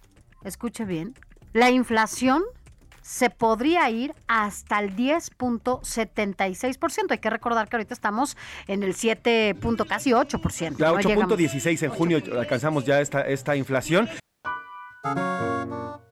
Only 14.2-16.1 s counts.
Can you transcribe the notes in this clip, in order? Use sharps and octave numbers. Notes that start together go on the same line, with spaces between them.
B5 D6 F#6
C#3 G#4 A4 F5
F#3 C#5 F5 C#6
F#2 A#2 C#6
D4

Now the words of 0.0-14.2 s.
escuche bien, la inflación se podría ir hasta el 10.76%. Hay que recordar que ahorita estamos en el 7. punto casi 8%. La ¿no? Llegamos- 8.16 en junio alcanzamos ya esta, esta inflación.